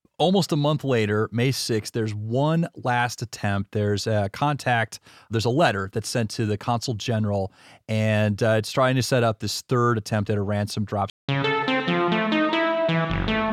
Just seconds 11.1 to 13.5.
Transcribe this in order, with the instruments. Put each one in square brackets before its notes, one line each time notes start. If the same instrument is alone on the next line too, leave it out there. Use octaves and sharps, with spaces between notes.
[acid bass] C#3
A4
C4
F3
A3
D#4
E4
E3
F#1
A3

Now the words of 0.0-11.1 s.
almost a month later, May 6th, there's one last attempt. There's a contact, there's a letter that's sent to the consul general, and uh, it's trying to set up this third attempt at a ransom drop.